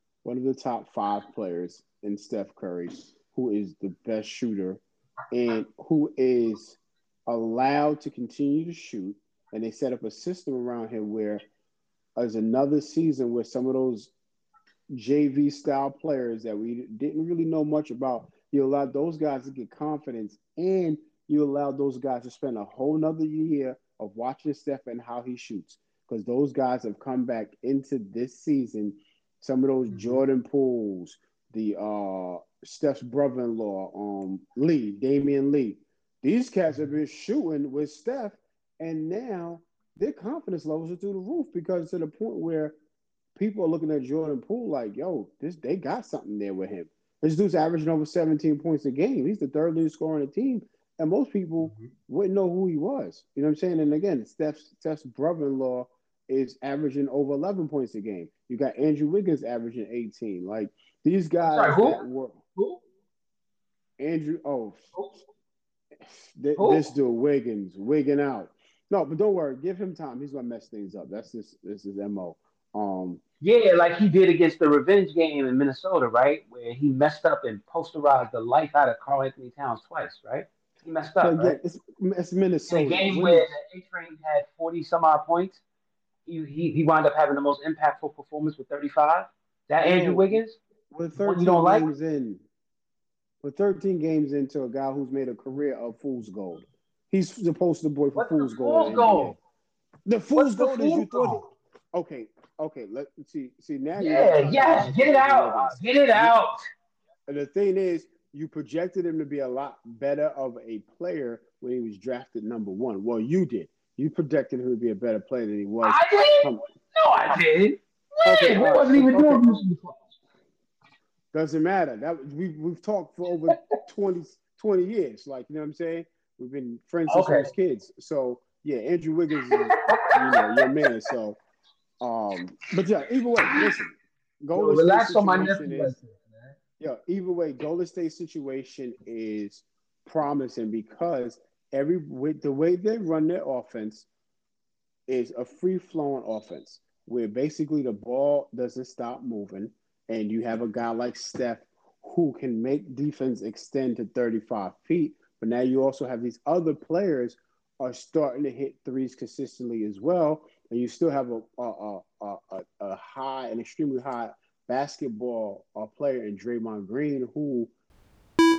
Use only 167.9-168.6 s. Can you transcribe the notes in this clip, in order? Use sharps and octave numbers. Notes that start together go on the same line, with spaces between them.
E4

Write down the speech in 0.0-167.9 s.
one of the top five players in Steph Curry, who is the best shooter and who is allowed to continue to shoot, and they set up a system around him where as another season where some of those JV style players that we didn't really know much about. You allow those guys to get confidence and you allow those guys to spend a whole nother year of watching Steph and how he shoots. Because those guys have come back into this season. Some of those Mhm. Jordan Pooles, the uh Steph's brother-in-law, um, Lee, Damion Lee. These cats have been shooting with Steph, and now their confidence levels are through the roof because to the point where people are looking at Jordan Poole like, yo, this they got something there with him. This dude's averaging over 17 points a game. He's the third leading scorer on the team. And most people wouldn't know who he was. You know what I'm saying? And again, Steph's Steph's brother-in-law is averaging over 11 points a game. You got Andrew Wiggins averaging 18. Like these guys Sorry, who? that were Who? Andrew. Oh, Who? th- Who? this dude Wiggins, Wiggin out. No, but don't worry. Give him time. He's gonna mess things up. That's this. This is mo. Um, Yeah, like he did against the revenge game in Minnesota, right? Where he messed up and posterized the life out of Karl-Anthony Towns twice, right? He messed up, again, right? it's, it's In Minnesota. a game where the A-Train had 40 some odd points, he, he, he wound up having the most impactful performance with 35. That Andrew Wiggins? with 13 you don't like? games in, with 13 games into a guy who's made a career of fool's gold. He's the poster boy for What's the fool's gold. fool's in the goal? NBA. The fool's What's the gold is you fool's thought. Okay, okay. Let see. See now. Yeah, yes, get it out. Get it out. And the thing is, you projected him to be a lot better of a player when he was drafted number one. Well, you did. You projected him to be a better player than he was. I did? No, I didn't. Okay, We right. wasn't even Okay. doing Houston Before. Doesn't matter. That we we've talked for over 20, 20 years. Like you know what I'm saying. We've been friends since we Okay. was kids. So yeah, Andrew Wiggins is you know your man. So um, but yeah, either way, listen. Yo, Golden State relax on my situation nephew is- man. Yeah, either way, Golden State situation is promising because every with the way they run their offense is a free flowing offense where basically the ball doesn't stop moving, and you have a guy like Steph who can make defense extend to 35 feet. But now you also have these other players are starting to hit threes consistently as well, and you still have a a, a, a, a high, an extremely high basketball uh, player in Draymond Green who